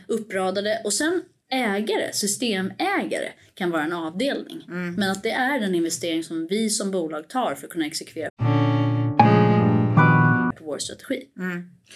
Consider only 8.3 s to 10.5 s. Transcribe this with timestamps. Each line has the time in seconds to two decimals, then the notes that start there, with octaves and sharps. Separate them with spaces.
8.40 A#2 D3 C#4
9.19 A#2 C#3 F3 G#3 A3 D5 G#5
9.57 G2
9.97 B2 D#3 F3 B4 D6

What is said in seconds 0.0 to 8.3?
uppradade och sen ägare, systemägare kan vara en avdelning. Mm. Men att det är den investering som vi som bolag tar för att kunna exekvera